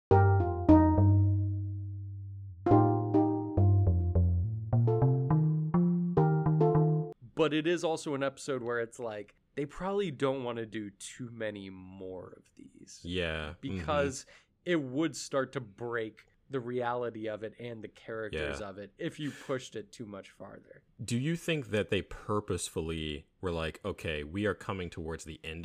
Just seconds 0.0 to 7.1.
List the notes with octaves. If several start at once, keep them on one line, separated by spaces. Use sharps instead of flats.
G2 G4 A#4
F2 F4
F2 D#4
G2
F2
G2
F4
A2 D#4 G4
D#4 G4
G2 F4
F2
F4
F2
A2
A#2
F4 A4
C3
D#3
F3
D#3 G4 A#4
D#3
F4 A4
D#3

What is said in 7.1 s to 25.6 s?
but it is also an episode where it's like they probably don't want to do too many more of these Yeah, mhm. because it would start to break the reality of it and the characters Yeah. of it if you pushed it too much farther. Do you think that they purposefully were like, okay, we are coming towards the end